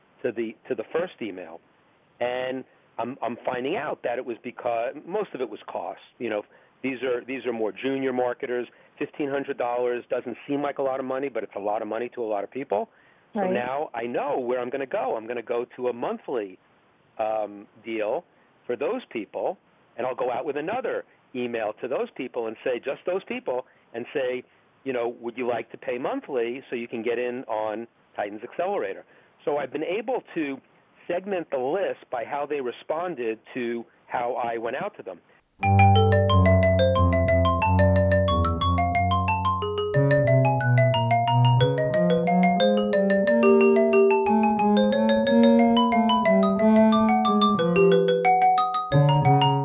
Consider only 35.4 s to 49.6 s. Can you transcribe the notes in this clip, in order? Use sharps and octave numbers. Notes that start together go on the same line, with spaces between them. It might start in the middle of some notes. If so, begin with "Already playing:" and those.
G2 G5
G5
A4
D5
F#2 C6
E5
E5
C5
F2 C6
E5
F2 E5
C6
F#2 A5
D5
D5
D5
E2 C#6
E6
F2 C#6
F5
F#2 F5
C6
A5
C6
G#4
G#4
C#3 D5
D5
C3 E5
G#5
B2 F#6
E5
A#2 A#5
F5
B2 A#5
A#5
C#3 B4
D#5
F3 D#5
B4
F#3 F5
F5
G#3 C5
G#4
G3 D5
D5
A#3 D5
G4
G4
E5
G4
A5
A3 G#5
G#5
G#3 G#5
C5
A3 C#5
C#5
A#3 C#5
C#5
F5
B5
A3 F5
B5
G3 E5
D#6
A3 E5
E5
D6
F#5
G#3 D6
D6
F3 B4
G4
B4
B4
F#5
F#5
D#6
D#6
D3 C#5
A#5
C#3 F#5
A#5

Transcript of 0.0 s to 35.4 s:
to the to the first email. And I'm I'm finding out that it was because most of it was cost. You know, these are these are more junior marketers. Fifteen hundred dollars doesn't seem like a lot of money, but it's a lot of money to a lot of people. Right. So now I know where I'm going to go. I'm going to go to a monthly um, deal for those people, and I'll go out with another email to those people and say just those people and say, you know, would you like to pay monthly so you can get in on Titans Accelerator? So I've been able to segment the list by how they responded to how I went out to them.